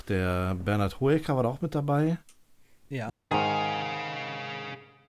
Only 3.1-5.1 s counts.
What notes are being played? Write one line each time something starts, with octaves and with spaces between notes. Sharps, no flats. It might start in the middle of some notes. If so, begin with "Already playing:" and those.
G#2 D#3 G#4 F5 G#5